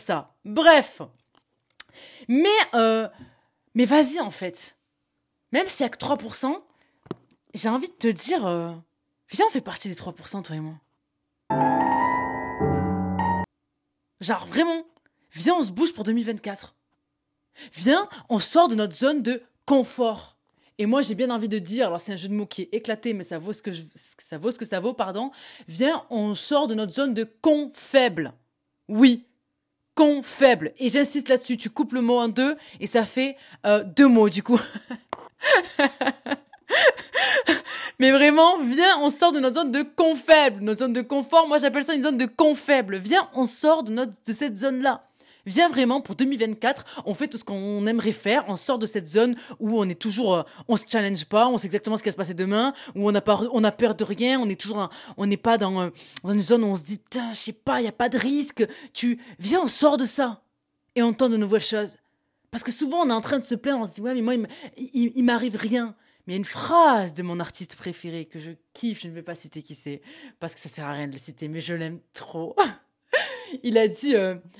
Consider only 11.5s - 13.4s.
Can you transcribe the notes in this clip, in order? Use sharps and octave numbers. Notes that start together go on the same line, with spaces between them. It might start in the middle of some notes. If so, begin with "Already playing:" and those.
Already playing: D3 G3 C4 E4 A5
G#5
A#5
A#5
B5
F#2 D3 G3
A#5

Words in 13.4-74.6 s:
Genre, vraiment, viens, on se bouge pour 2024. Viens, on sort de notre zone de confort. Et moi, j'ai bien envie de dire, alors c'est un jeu de mots qui est éclaté, mais ça vaut ce que, ça vaut ce que ça vaut, pardon. Viens, on sort de notre zone de con faible. Oui, con faible. Et j'insiste là-dessus, tu coupes le mot en deux, et ça fait euh, deux mots du coup. Mais vraiment, viens, on sort de notre zone de con faible. Notre zone de confort, moi j'appelle ça une zone de con faible. Viens, on sort de, notre, de cette zone-là. Viens vraiment pour 2024, on fait tout ce qu'on aimerait faire, on sort de cette zone où on est toujours, euh, on se challenge pas, on sait exactement ce qui va se passer demain, où on a pas, on a peur de rien, on est toujours, on n'est pas dans, euh, dans, une zone où on se dit, je sais pas, il y a pas de risque. Tu viens, on sort de ça et on tente de nouvelles choses. Parce que souvent on est en train de se plaindre, on se dit ouais mais moi il m'arrive rien. Mais il y a une phrase de mon artiste préféré que je kiffe, je ne vais pas citer qui c'est, parce que ça sert à rien de le citer, mais je l'aime trop. il a dit, euh,